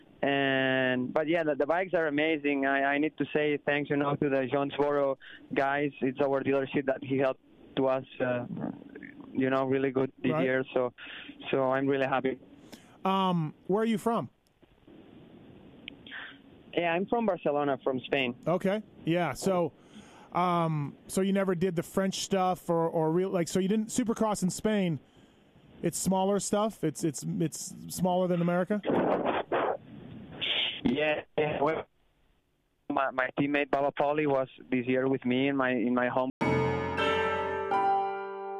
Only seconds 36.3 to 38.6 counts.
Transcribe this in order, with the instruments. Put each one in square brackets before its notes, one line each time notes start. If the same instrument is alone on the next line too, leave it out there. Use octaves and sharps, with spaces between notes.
[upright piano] F1 [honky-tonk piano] F#2 C#7
[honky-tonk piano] F#2 G6 E7 [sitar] G3 A4
[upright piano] G5 [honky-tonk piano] B5 F6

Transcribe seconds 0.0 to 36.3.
And but yeah, the, the bikes are amazing. I, I need to say thanks, you know, to the Jonesboro guys. It's our dealership that he helped to us, uh, you know, really good this right. year. So, so I'm really happy. Um, where are you from? Yeah, I'm from Barcelona, from Spain. Okay. Yeah. So. Um, so you never did the French stuff, or or real like so you didn't Supercross in Spain. It's smaller stuff. It's it's it's smaller than America. Yeah, well, my, my teammate Bubba Pauly was this year with me in my in my home.